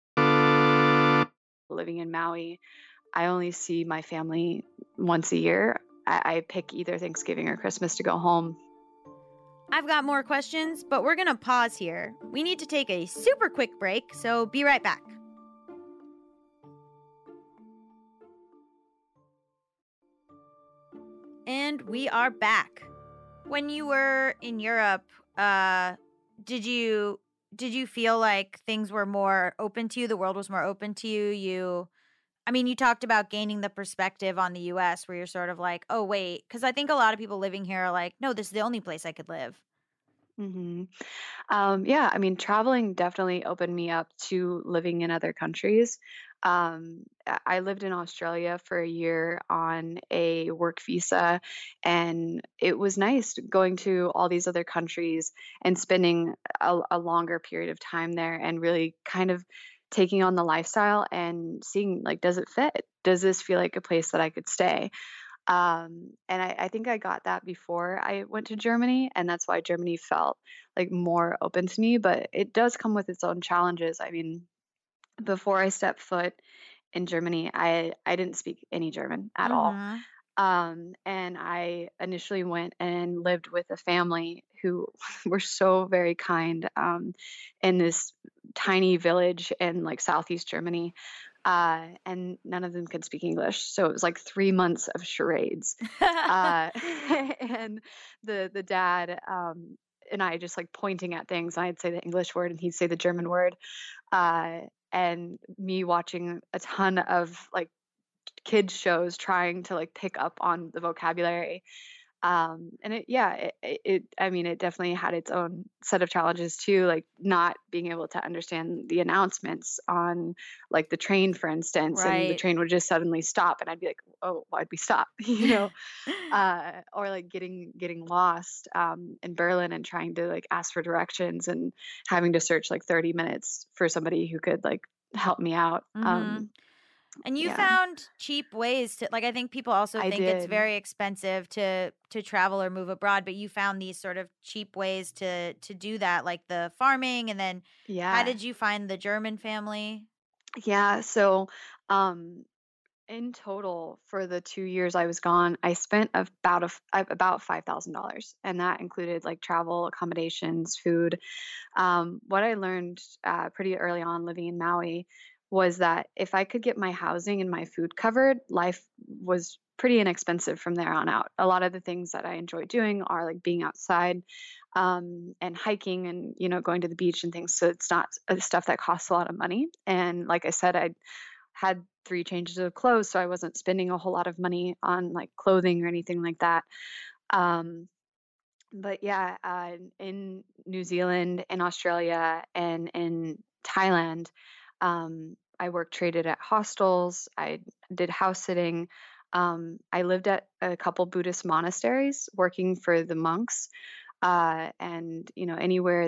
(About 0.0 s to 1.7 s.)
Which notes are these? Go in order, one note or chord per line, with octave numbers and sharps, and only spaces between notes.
D3 B3 F4 A4 D6